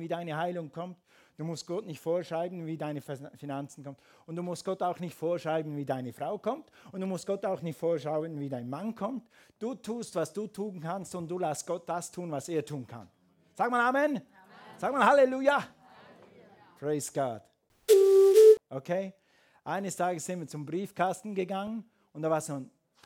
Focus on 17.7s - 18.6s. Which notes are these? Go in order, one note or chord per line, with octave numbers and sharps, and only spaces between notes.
A4
G4
A4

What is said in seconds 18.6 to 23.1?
Okay? Eines Tages sind wir zum Briefkasten gegangen und da war so ein